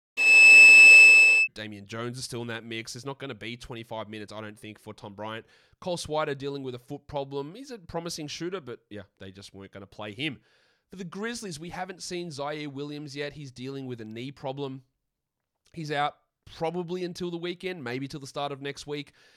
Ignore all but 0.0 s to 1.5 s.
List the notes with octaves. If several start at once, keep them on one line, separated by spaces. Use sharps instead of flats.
E7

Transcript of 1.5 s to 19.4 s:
Damian Jones is still in that mix. There's not going to be 25 minutes, I don't think, for Tom Bryant. Cole Swider dealing with a foot problem. He's a promising shooter, but yeah, they just weren't going to play him. For the Grizzlies, we haven't seen Ziaire Williams yet. He's dealing with a knee problem. He's out probably until the weekend, maybe till the start of next week.